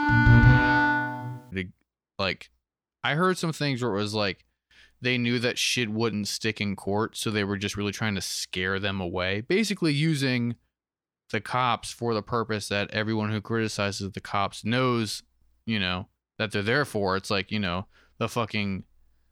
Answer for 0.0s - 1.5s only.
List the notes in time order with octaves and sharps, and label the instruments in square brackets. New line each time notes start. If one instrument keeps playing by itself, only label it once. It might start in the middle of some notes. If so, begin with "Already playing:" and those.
Already playing: [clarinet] D4
[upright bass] A#2
A#2
B2